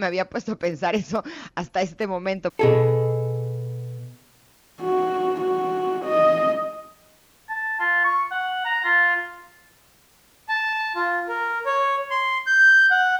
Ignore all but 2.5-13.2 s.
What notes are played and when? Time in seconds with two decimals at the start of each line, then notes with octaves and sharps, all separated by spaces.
2.59 B2 G#4 A4
4.82 F#4
5.40 F#4
6.05 D#5
7.49 A5
7.79 F4
8.04 C#6
8.31 F#5
8.65 A#5
8.84 F4
10.49 A5
10.95 F4
11.28 A#4
11.66 C#5
12.10 C6
12.47 G6
12.91 F#5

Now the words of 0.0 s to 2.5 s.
me había puesto a pensar eso hasta este momento,